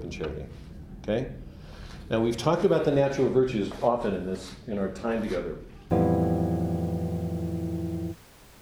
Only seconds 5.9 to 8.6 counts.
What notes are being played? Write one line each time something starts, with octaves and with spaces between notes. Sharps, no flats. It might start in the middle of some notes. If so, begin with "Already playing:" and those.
F2 A2 E3 G3 B3